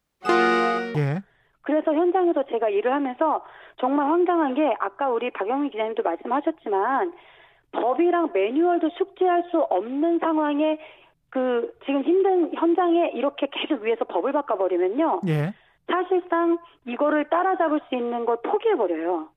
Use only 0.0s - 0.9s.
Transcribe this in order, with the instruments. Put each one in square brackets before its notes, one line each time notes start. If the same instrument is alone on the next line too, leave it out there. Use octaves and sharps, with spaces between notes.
[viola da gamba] F#3 A#3 A#4 [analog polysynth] F4 E7 [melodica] G#4 [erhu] F#5